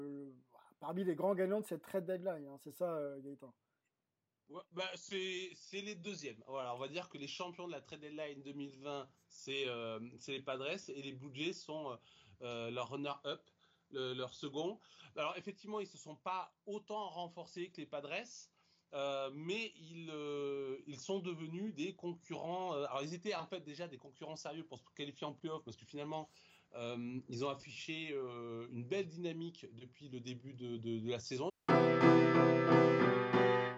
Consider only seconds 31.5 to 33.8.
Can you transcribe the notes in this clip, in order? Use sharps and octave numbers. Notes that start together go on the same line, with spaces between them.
C3 E3 B3 E4
C3 E3 B3 E4
C3 E3 B3 E4
C3 E3 B3 E4
B2 G3 B3
B2 G3 B3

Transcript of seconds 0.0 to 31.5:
parmi les grands gagnants de cette trade deadline. Hein. C'est ça, Gaëtan? Bah, c'est les deuxièmes. Voilà, on va dire que les champions de la trade deadline 2020, euh, c'est les Padres et les Blue Jays sont euh, euh, leur runner-up, leur second. Alors effectivement, ils se sont pas autant renforcés que les Padres, Euh, mais ils, euh, ils sont devenus des concurrents. euh, alors, ils étaient en fait déjà des concurrents sérieux pour se qualifier en playoff parce que finalement, ils ont affiché une belle dynamique depuis le début de, la saison.